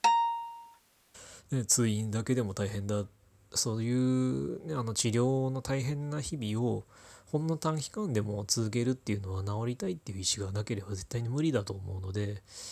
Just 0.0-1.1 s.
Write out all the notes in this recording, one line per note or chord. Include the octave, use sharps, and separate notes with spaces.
A#5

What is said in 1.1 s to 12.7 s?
ね、通院だけでも大変だ、そういう、ね、あの、治療の大変な日々を、ほんの短期間でも続けるっていうのは治りたいっていう意思がなければ絶対に無理だと思うので、